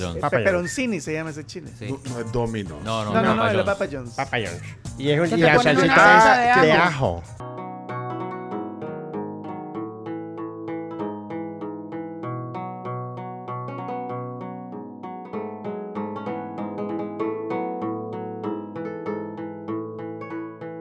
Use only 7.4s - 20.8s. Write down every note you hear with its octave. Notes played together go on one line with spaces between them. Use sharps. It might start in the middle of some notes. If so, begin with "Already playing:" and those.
Already playing: B2 C#4 D#4
F#3
B2 F#4
E4
F#3
F#4
G#2 E4
D#3
F#3
G#2
D#3 F#3
A2
E3
A2
E3
E4
G#2 D#4
E3
G#2
E3
B2
F#3
B2
F#3
B2
C#4
F#3
B3
B2
F#3
G#2
F#3
B3
G#2 A3
F#3 G#3
G#2 A3
C#4
E3 B3
G#2 G#3
G#3
E3
G#3
A2 A3
F#3 B3
A2
F#3
G#2 E4
E3
A4
G#2 A4
E3
A2
E3
C#5
A2 B4
E3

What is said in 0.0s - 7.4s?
John's. Papa John's. Peperoncini se llama ese chile. Sí. No, no es Domino. No, no, No, no, no, Papa el de John's. Papa John's. Papa John's. Y, es un, y la salsita de de ajo.